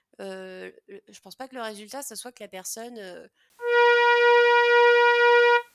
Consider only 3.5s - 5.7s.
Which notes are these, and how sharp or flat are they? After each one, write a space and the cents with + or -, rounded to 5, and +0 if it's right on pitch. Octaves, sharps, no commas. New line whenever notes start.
A#4 +45